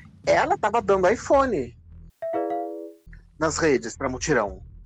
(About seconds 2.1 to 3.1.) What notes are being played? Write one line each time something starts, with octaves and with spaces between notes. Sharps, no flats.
E5
E4 G#4 B4 D5 F5
F5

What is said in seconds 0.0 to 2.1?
Ela tava dando iPhone